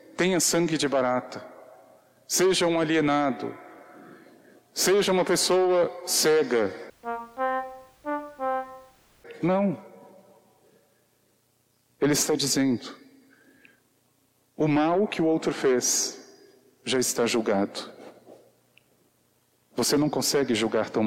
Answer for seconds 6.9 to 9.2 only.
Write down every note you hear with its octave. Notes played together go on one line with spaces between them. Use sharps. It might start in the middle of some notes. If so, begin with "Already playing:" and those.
A#3
C4
D4
C4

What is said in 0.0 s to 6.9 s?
tenha sangue de barata, seja um alienado, seja uma pessoa cega.